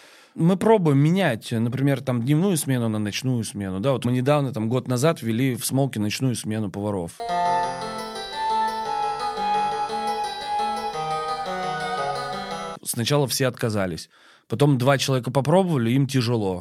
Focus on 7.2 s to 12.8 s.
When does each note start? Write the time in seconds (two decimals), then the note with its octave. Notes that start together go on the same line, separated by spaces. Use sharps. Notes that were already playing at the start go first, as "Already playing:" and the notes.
Already playing: A#3
7.29 F3 A5
7.46 C3
7.63 C3
7.82 A3
7.98 B4
8.15 G4
8.33 D4 A5
8.50 A3
8.68 B4
8.85 D3 G#5
9.03 D3
9.20 B3
9.37 G3 G#5
9.54 D3
9.72 D3
9.89 A3 G#5
10.07 B4
10.24 G4
10.41 D4 G#5
10.59 A3
10.77 B4
10.94 D#3 G5
11.11 D#4
11.28 B3
11.46 F#3 F#5
11.63 D#3
11.80 D#4
11.98 C#3
12.16 B3
12.33 G3
12.51 E3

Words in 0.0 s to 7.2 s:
мы пробуем менять, например, там дневную смену на ночную смену. Да, вот мы недавно, там год назад, ввели в смолке ночную смену поваров.